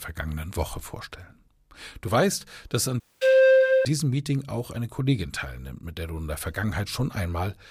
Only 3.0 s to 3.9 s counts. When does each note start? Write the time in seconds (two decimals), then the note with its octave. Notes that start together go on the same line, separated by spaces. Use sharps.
3.22 C5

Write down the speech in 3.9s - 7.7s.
diesem Meeting auch eine Kollegin teilnimmt, mit der du in der Vergangenheit schon einmal